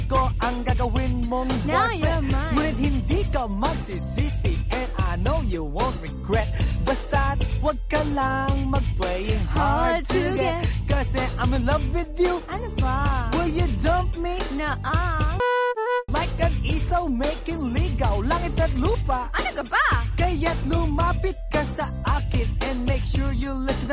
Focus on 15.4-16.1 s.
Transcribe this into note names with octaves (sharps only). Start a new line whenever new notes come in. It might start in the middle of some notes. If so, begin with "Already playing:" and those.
Already playing: B4
A4
B4